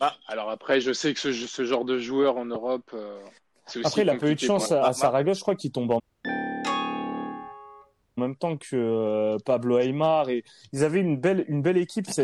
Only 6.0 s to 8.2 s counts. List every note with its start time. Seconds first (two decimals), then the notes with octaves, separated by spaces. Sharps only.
6.25 D1 G5 A6
6.65 G#4 C#5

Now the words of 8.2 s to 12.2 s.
même temps que euh, Pablo Aymar et ils avaient une belle une belle équipe